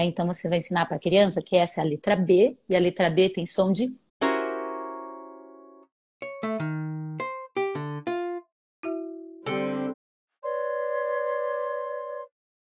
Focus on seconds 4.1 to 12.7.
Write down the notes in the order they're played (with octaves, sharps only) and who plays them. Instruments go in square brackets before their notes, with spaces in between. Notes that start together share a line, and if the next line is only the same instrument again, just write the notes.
[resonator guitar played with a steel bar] C#4 E4 F#4 G4 A#4 C5
[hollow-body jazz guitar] C#5
A3
D#3
C5
G4
D3
F4
[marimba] E4 F#4 E5
[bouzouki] D3 [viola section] G3 C4
[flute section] B4 C#5 D5 C6